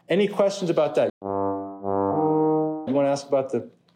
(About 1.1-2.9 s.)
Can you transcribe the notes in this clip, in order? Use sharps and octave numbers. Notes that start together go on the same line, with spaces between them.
G2
G2
D#3